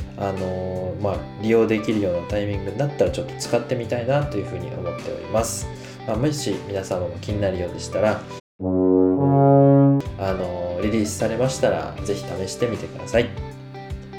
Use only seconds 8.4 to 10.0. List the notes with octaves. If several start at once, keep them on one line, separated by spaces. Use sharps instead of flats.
F#2
C#3